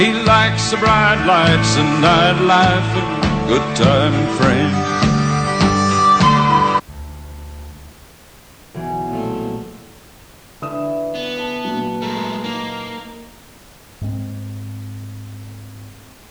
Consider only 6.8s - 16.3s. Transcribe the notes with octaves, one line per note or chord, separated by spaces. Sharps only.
D2
B1 E3 G#4
A#2 F3 A3
D3 E3 D#6 E7
B3
A5
A#2 F#3
G#3 A3 A#4
A#3 D#4
G#2 G#3 C4